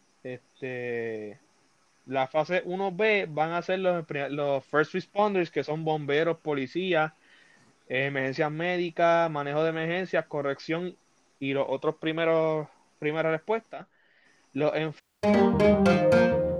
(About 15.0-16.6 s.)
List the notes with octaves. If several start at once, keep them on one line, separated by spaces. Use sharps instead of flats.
G#3
G3 A#3
D#2
G#3
G3
F3
D#3
F3 A#3
D#2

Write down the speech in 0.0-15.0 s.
Este, la fase 1B van a ser los, los first responders, que son bomberos, policías, emergencias médicas, manejo de emergencias, corrección y los otros primeros primeras respuestas. Los,